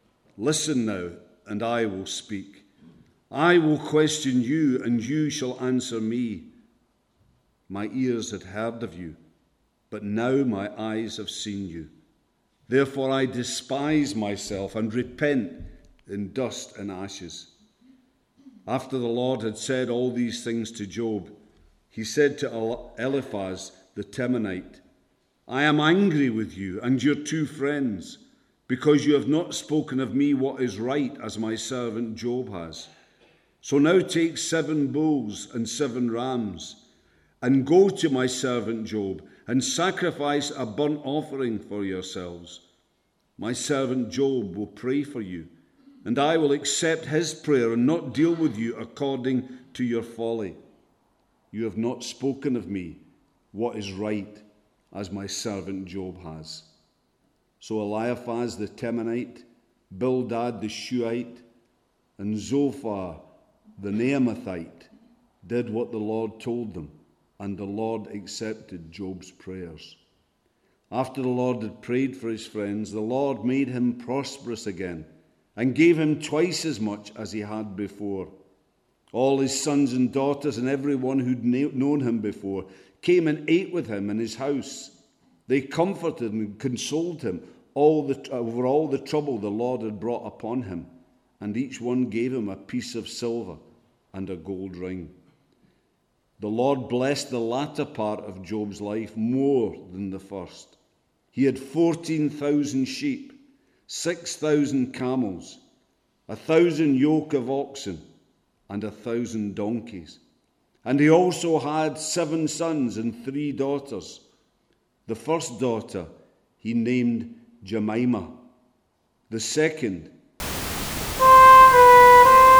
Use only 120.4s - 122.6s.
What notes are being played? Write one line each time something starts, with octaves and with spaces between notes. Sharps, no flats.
C5
B4
C5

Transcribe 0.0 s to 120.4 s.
Listen now, and I will speak. I will question you, and you shall answer me. My ears had heard of you, but now my eyes have seen you. Therefore I despise myself and repent in dust and ashes. After the Lord had said all these things to Job, he said to Eliphaz the Temanite, I am angry with you and your two friends because you have not spoken of me what is right, as my servant Job has. So now take seven bulls and seven rams, and go to my servant Job, and sacrifice a burnt offering for yourselves. My servant Job will pray for you, and I will accept his prayer and not deal with you according to your folly. You have not spoken of me what is right, as my servant Job has. So Eliphaz the Temanite, Bildad the Shuhite, and Zophar the Naamathite did what the Lord told them, and the Lord accepted Job's prayers. After the Lord had prayed for his friends, the Lord made him prosperous again and gave him twice as much as he had before. All his sons and daughters and everyone who'd known him before came and ate with him in his house. They comforted and consoled him all the, over all the trouble the Lord had brought upon him, and each one gave him a piece of silver and a gold ring. The Lord blessed the latter part of Job's life more than the first. He had 14,000 sheep, 6,000 camels, a thousand yoke of oxen, and a thousand donkeys. And he also had seven sons and three daughters. The first daughter he named Jemima, the second